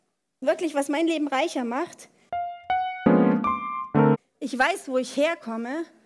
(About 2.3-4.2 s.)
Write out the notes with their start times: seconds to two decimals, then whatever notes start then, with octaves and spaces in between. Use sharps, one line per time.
2.33 F5
2.70 F#5
3.06 F3 G#3 A#3 B3 C#4 D4
3.44 C6 D6
3.94 D3 A3 C4 A4 A#4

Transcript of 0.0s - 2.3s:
wirklich, was mein Leben reicher macht,